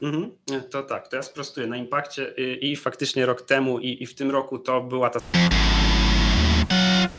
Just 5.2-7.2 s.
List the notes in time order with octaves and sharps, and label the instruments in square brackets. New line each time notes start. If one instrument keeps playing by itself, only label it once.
[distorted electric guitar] F2 [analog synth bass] F3
[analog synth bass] G#1 [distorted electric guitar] F#2 A2
[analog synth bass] D#2
[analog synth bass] F#3 [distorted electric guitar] F4 F#5